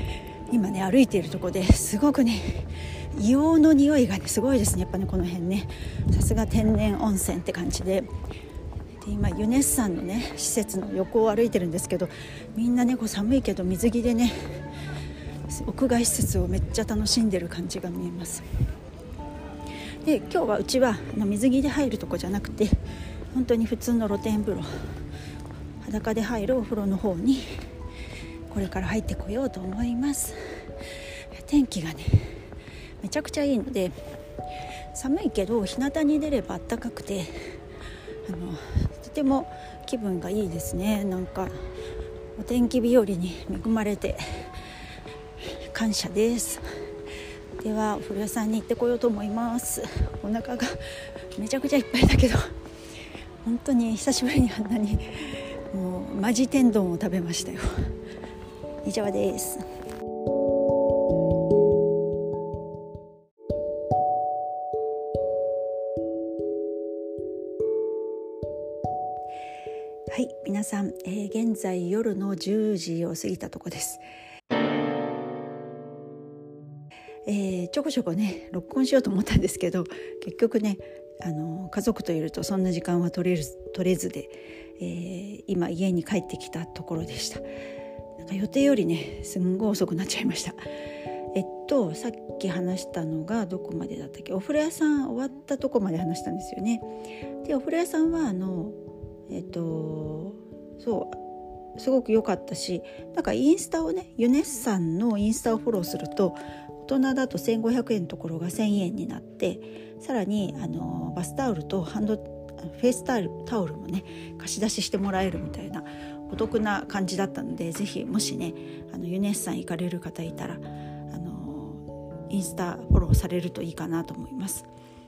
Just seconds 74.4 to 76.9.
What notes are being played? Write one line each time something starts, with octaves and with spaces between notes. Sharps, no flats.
B2 D3 A#3 C4 D4 A4